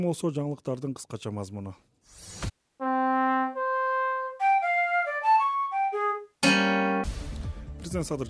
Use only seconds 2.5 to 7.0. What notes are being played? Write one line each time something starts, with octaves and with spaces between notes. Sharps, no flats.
C4
C5
G5
F5
D5
A5
C#6
G5
G#4
G3 A#3 C#4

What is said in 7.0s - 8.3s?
Президент садыр